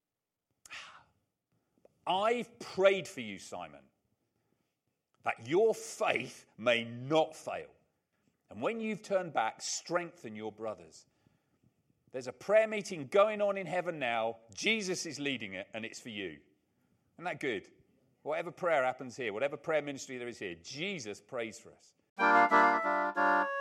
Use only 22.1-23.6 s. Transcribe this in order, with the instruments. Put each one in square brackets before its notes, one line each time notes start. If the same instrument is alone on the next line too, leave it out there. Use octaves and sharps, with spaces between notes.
[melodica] G3 A#3 D4 F4 G5
F5
G3 A#3 D4 F4 E5
F5
E5
G3 D4 F4
G3 D4 F4 C#5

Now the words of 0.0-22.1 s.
I've prayed for you, Simon, that your faith may not fail. And when you've turned back, strengthen your brothers. There's a prayer meeting going on in heaven now. Jesus is leading it, and it's for you. Isn't that good? Whatever prayer happens here, whatever prayer ministry there is here, Jesus prays for us.